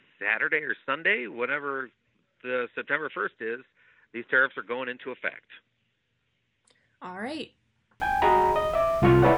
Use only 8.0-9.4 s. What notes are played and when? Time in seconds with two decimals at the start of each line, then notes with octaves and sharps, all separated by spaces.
8.02 G5 G#5
8.22 F#4 G#4 D#5 A#5 B5
8.56 D#5
8.74 E5 D6
9.02 C2 F4 A4 C#6 F6
9.22 E4 A4 B4 C#5 D5 F#5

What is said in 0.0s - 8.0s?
Saturday or Sunday, whatever the September 1st is. These tariffs are going into effect. All right.